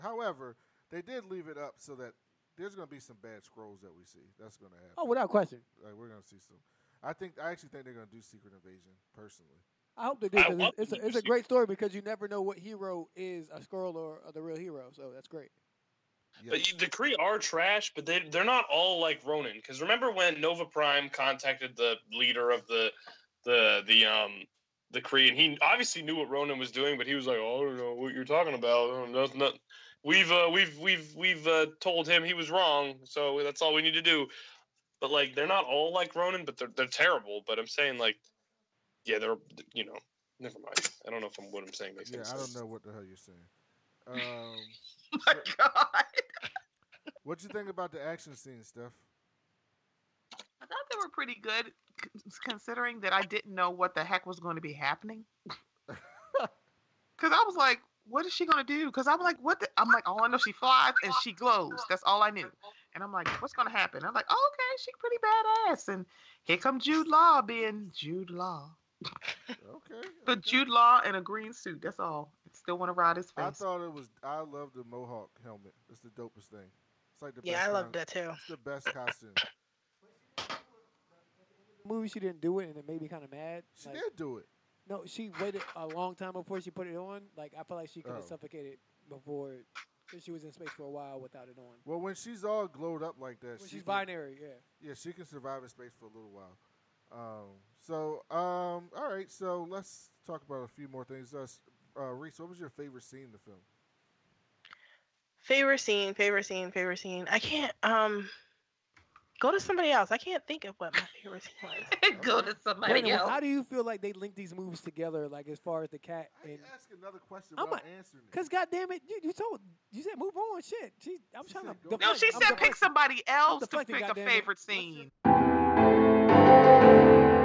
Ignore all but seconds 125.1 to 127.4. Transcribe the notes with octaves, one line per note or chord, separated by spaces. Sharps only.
E2 C3 E3 G4
A2 A3 C4
G2 D3 C4 A4
G4 C5
G4 C5
E2 D3 A3 C4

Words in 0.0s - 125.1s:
However, they did leave it up so that there's going to be some bad Skrulls that we see. That's going to happen. Oh, without question. Like we're going to see some. I think I actually think they're going to do secret invasion personally. I hope they do. I 'cause it's, it's, a, it's a great story because you never know what hero is a Skrull or, or the real hero. So that's great. But Yes. the Kree are trash, but they they're not all like Ronan. Because remember when Nova Prime contacted the leader of the the the um the Kree, and he obviously knew what Ronan was doing, but he was like, "Oh, I don't know what you're talking about. Oh, no, no. We've uh, we've we've we've uh, told him he was wrong, so that's all we need to do." But like, they're not all like Ronan, but they're they're terrible. But I'm saying like, yeah, they're you know, never mind. I don't know if I'm what I'm saying makes sense. Yeah, I don't know what the hell you're saying. Um, my God. what you think about the action scene, Steph? I thought they were pretty good, considering that I didn't know what the heck was going to be happening. Because I was like, "What is she going to do?" Because I'm like, "What?" The? I'm like, "All I know, she flies and she glows. That's all I knew." And I'm like, "What's going to happen?" I'm like, oh, "Okay, she pretty badass." And here comes Jude Law being Jude Law, Okay. but. Jude Law in a green suit. That's all. I still want to ride his face. I thought it was. I love the Mohawk helmet. It's the dopest thing. It's like the Yeah, best I love that too. It's the best costume. movie she didn't do it, and it made me kind of mad. She Like, did do it. No, she waited a long time before she put it on. Like I feel like she could have Oh. suffocated before, because she was in space for a while without it on. Well, when she's all glowed up like that, When she she's can- binary, yeah. Yeah, she can survive in space for a little while. Um, so, um, all right. So let's talk about a few more things. Uh, s- uh, Reese, what was your favorite scene in the film? Favorite scene, favorite scene, favorite scene. I can't um go to somebody else. I can't think of what my favorite scene was. Go to somebody Brandon, else. how do you feel like they link these movies together? Like as far as the cat I and ask another question I'm without a- answering it. Cause goddamn it, you, you told you said move on. Shit, she, I'm She trying said to. go- no, she I'm said pick deflecting. somebody else to pick a goddammit. favorite What's your scene.